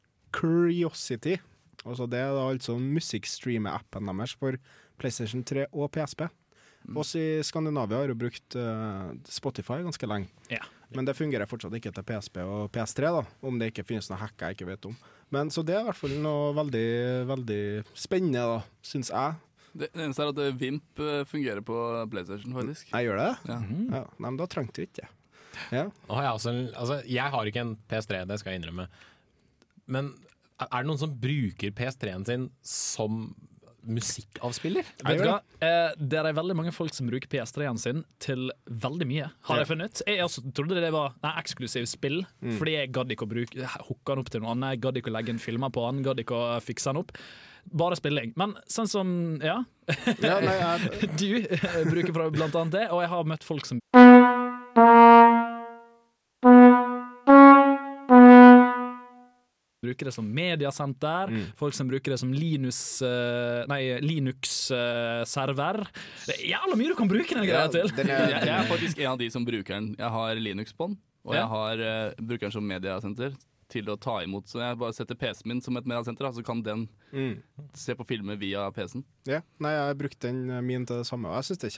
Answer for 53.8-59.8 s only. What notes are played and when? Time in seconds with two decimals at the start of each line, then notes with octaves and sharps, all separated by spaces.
53.95 B3
54.77 A#3
56.44 B3
57.28 C#4
58.11 B3